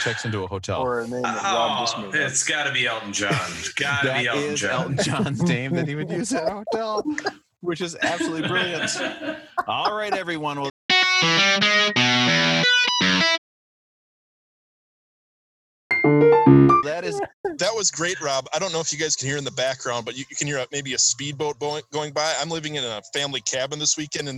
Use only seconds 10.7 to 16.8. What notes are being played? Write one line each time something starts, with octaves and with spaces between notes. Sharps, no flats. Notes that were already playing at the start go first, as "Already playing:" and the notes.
F#4
F#4
E3
G3
G#3
B2
E2
B4
B5
F#2
E4
C7
D3
A#4
A5
C#2
D6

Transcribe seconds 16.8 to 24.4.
that is That was great, Rob. I don't know if you guys can hear in the background, but you, you can hear a, maybe a speedboat going, going by. I'm living in a family cabin this weekend, and